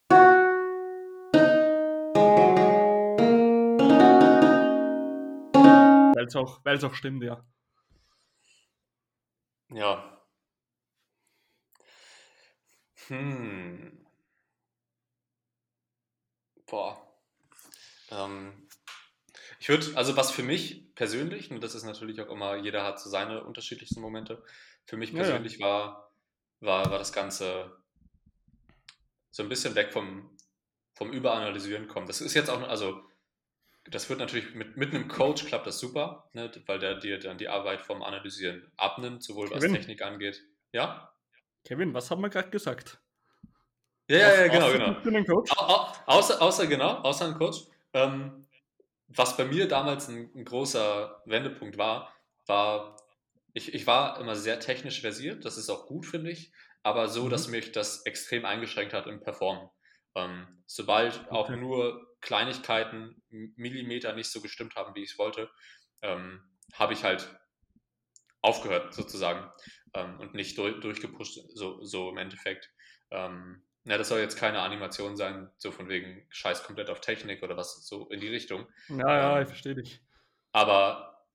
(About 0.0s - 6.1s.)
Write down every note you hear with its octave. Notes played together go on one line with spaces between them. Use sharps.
F#4
D#4
G#3
F#3
G#3
A#3
C#4
D#4
F#4
D#4
D#4
C#4
D#4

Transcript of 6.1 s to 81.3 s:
weil es auch, auch stimmt, ja. Ja, hm. Boah. Ähm, ich würde, also was für mich persönlich, und das ist natürlich auch immer, jeder hat so seine unterschiedlichsten Momente. Für mich persönlich ja, ja. war, war, war das Ganze so ein bisschen weg vom, vom Überanalysieren kommen. Das ist jetzt auch, also das wird natürlich mit, mit einem Coach klappt das super, ne, weil der dir dann die Arbeit vom Analysieren abnimmt, sowohl was Technik angeht. Ja? Kevin, was haben wir gerade gesagt? Ja, ja, ja, genau, genau. Für einen Coach? Au, außer, außer, genau, außer ein Coach. Ähm, was bei mir damals ein, ein, großer Wendepunkt war, war, ich, ich war immer sehr technisch versiert, das ist auch gut, finde ich, aber so, mhm. dass mich das extrem eingeschränkt hat im Performen. Ähm, sobald okay. auch nur Kleinigkeiten, Millimeter nicht so gestimmt haben, wie ich es wollte, ähm, habe ich halt aufgehört sozusagen ähm, und nicht durch, durchgepusht, so, so im Endeffekt. Ähm, ja, das soll jetzt keine Animation sein, so von wegen Scheiß komplett auf Technik oder was so in die Richtung. Ja, ja, ähm, ich verstehe dich. Aber